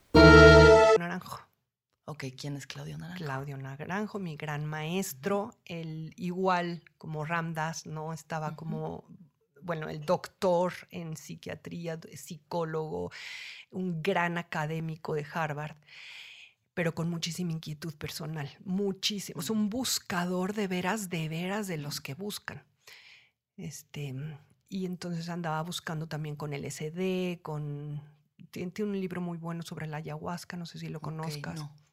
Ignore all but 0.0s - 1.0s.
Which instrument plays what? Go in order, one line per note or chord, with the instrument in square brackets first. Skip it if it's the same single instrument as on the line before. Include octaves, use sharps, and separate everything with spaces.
[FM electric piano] D#2 E3 [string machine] A4 E5 [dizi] A#4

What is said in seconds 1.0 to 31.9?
Naranjo. Ok, ¿quién es Claudio Naranjo? Claudio Naranjo, mi gran maestro, el igual como Ramdas, ¿no? Estaba como, bueno, el doctor en psiquiatría, psicólogo, un gran académico de Harvard pero con muchísima inquietud personal, muchísimo. Es un buscador de veras, de veras de los que buscan. Este, y entonces andaba buscando también con el SD, con... Tiene, un libro muy bueno sobre la ayahuasca, no sé si lo conozcas.